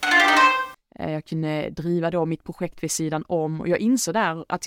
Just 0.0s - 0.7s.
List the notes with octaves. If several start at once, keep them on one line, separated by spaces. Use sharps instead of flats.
F#5
F4
G4
D#4
C5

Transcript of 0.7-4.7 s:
eh, jag kunde driva då mitt projekt vid sidan om och jag insåg där att